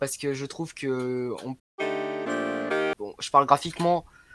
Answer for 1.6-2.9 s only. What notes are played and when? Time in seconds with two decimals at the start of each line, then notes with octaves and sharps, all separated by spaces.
1.79 D3 A3 D#4 G4
2.24 A#2 F3 A3 D4 G4
2.69 D#3 A#3 D#4 G4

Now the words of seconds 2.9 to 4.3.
je parle graphiquement,